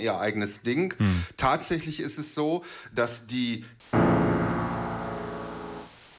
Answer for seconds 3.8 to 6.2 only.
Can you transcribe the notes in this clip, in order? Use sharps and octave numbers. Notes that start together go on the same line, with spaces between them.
A#1 E2 A2 C#3 F3